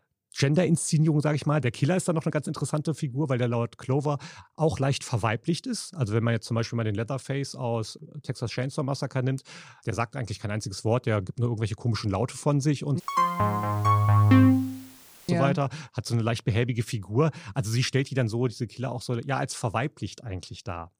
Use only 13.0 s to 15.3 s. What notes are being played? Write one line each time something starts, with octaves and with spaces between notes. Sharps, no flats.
C#6
F3 C6
G#2
G#2
G#2 C#6
G#2
C4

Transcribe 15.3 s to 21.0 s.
ja. so weiter, hat so eine leicht behäbige Figur. Also sie stellt die dann so, diese Killer auch so, ja, als verweiblicht eigentlich da.